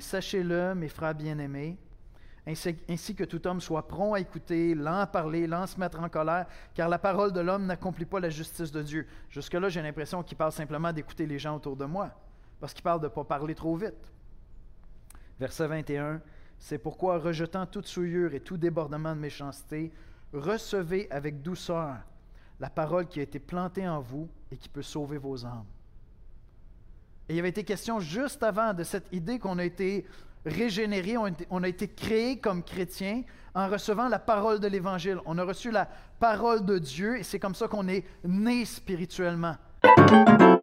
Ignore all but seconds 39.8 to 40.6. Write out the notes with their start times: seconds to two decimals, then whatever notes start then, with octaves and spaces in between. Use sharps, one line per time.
39.84 B4 C5 G#5 A5 B5
39.97 G#2 D3 F3 G3 C#4 F#4
40.10 A3 G#4 C#5 G5
40.27 D2 B2 G#3 A#3 F5
40.39 F#3 C4 E4 F4 A4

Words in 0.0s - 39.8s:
Sachez-le, mes frères bien-aimés, ainsi, que tout homme soit prompt à écouter, lent à parler, lent à se mettre en colère, car la parole de l'homme n'accomplit pas la justice de Dieu. Jusque-là, j'ai l'impression qu'il parle simplement d'écouter les gens autour de moi, parce qu'il parle de ne pas parler trop vite. Verset 21, C'est pourquoi, rejetant toute souillure et tout débordement de méchanceté, recevez avec douceur la parole qui a été plantée en vous et qui peut sauver vos âmes. Et il avait été question juste avant de cette idée qu'on a été régénérés, on a été créés comme chrétiens en recevant la parole de l'Évangile. On a reçu la parole de Dieu et c'est comme ça qu'on est né spirituellement.